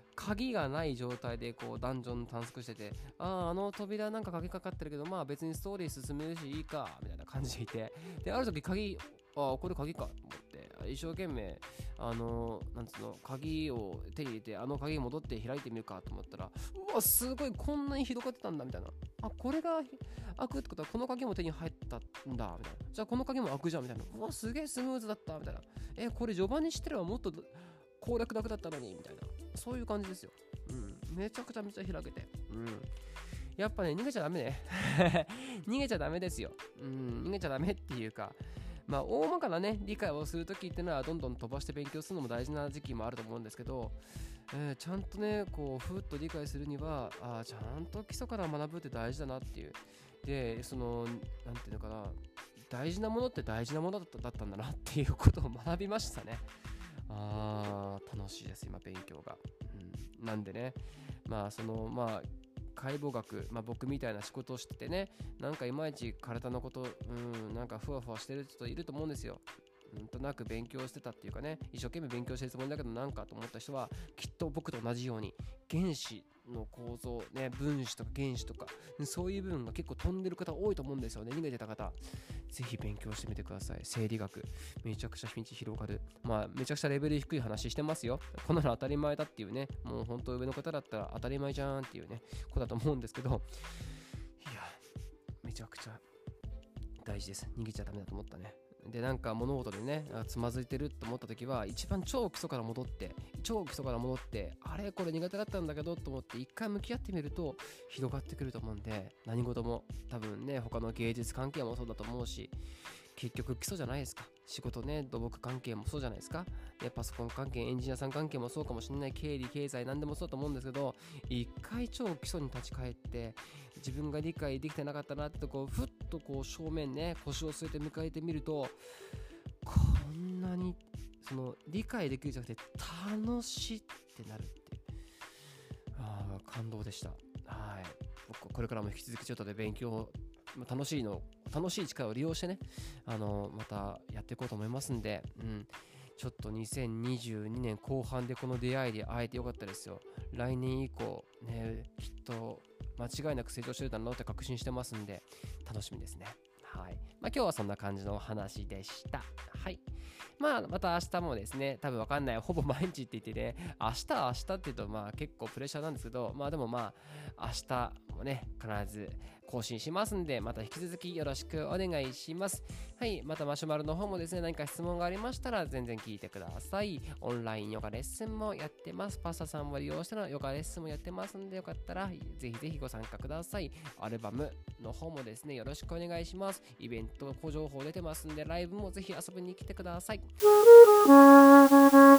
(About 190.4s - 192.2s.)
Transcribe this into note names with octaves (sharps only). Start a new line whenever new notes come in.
G#4
A#4
G#4
C#4
C#4
C#4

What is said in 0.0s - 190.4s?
鍵がない状態でこうダンジョン探索しててあああの扉なんか鍵かかってるけどまあ別にストーリー進めるしいいかみたいな感じでいて。である時鍵ああこれ鍵か。と思って一生懸命あのなんつうの鍵を手に入れてあの鍵戻って開いてみるかと思ったらうわすごいこんなに広がってたんだみたいな。あこれが開くってことはこの鍵も手に入ったんだみたいな。じゃあこの鍵も開くじゃんみたいな。うわすげえスムーズだったみたいな。えこれ序盤にしてればもっと攻略楽だったのにみたいな。そういう感じですよ。うん。めちゃくちゃめちゃ開けて。うん。やっぱね逃げちゃダメね。逃げちゃダメですよ。うん。逃げちゃダメっていうかまあ大まかなね理解をするときっていうのはどんどん飛ばして勉強するのも大事な時期もあると思うんですけど、えー、ちゃんとねこうふっと理解するにはあちゃんと基礎から学ぶって大事だなっていう。でその何ていうのかな大事なものって大事なものだったんだなっていうことを学びましたね。あー楽しいです今勉強が、うん、なんでねまあそのまあ解剖学、まあ、僕みたいな仕事をしててねなんかいまいち体のことうんなんかふわふわしてる人いると思うんですよ。なんとなく勉強してたっていうかね一生懸命勉強してるつもりだけどなんかと思った人はきっと僕と同じように原子の構造ね分子とか原子とかそういう部分が結構飛んでる方多いと思うんですよね逃げてた方。ぜひ勉強してみてください。生理学。めちゃくちゃ道広がるまあめちゃくちゃレベル低い話してますよ。こんなの当たり前だっていうね。もう本当上の方だったら当たり前じゃんっていうねことだと思うんですけど。いやめちゃくちゃ大事です。逃げちゃダメだと思ったね。でなんか物事でねつまずいてると思った時は一番超基礎から戻って超基礎から戻ってあれこれ苦手だったんだけどと思って一回向き合ってみると広がってくると思うんで何事も多分ね他の芸術関係もそうだと思うし結局基礎じゃないですか。仕事ね土木関係もそうじゃないですか。でパソコン関係エンジニアさん関係もそうかもしれない。経理経済何でもそうと思うんですけど一回超基礎に立ち返って自分が理解できてなかったなってこをふっとこう正面ね腰を据えて迎えてみるとこんなにその理解できるじゃなくて楽しいってなるって。ああ感動でした。はい。僕これからも引き続きちょっとで勉強楽しいの楽しい力を利用してねあのまたやっていこうと思いますんで、うん、ちょっと2022年後半でこの出会いで会えてよかったですよ。来年以降ねきっと間違いなく成長してるだろうって確信してますんで楽しみですね。はい。まあ、今日はそんな感じのお話でした。はい。まあ、また明日もですね、多分わかんない。ほぼ毎日って言ってね、明日、明日って言うと、まあ結構プレッシャーなんですけど、まあでもまあ、明日もね、必ず更新しますんで、また引き続きよろしくお願いします。はい。またマシュマロの方もですね、何か質問がありましたら、全然聞いてください。オンラインヨガレッスンもやってます。パスタさんも利用してのヨガレッスンもやってますんで、よかったら、ぜひぜひご参加ください。アルバムの方もですね、よろしくお願いします。イベント、個情報出てますんで、ライブもぜひ遊びに来てください。